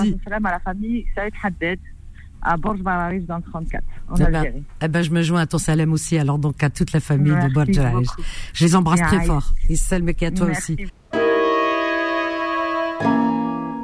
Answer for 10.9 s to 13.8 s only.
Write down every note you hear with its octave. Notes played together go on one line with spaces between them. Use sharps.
D#4 E4 G4 A#4 C#5 D#5
E3 A#3 C#4 G#5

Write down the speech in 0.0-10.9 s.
Bah, un CLM à la famille Saïd Haddad, à Borj Bararich dans le 34, en eh ben, Eh ben, je me joins à ton salem aussi, alors donc à toute la famille de Borj Je les embrasse très fort. Et celle mais à toi Merci aussi.